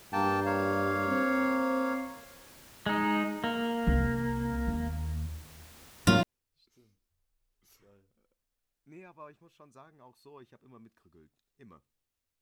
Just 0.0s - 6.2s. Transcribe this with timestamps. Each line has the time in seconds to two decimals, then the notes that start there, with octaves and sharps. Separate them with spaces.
0.13 G2 A#3 G5 A5
0.46 A#3 C#5 F5
1.09 C4
2.86 G#3 D#4
3.44 A#3
3.87 C2 C4
4.67 D#2
6.07 G#2 F#3 A#3 F4